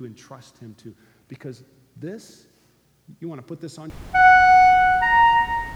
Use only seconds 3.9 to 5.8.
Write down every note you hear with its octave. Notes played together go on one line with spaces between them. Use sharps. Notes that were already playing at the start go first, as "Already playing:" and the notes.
F#5
A#5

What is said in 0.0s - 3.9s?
entrust Him to? Because this, you want to put this on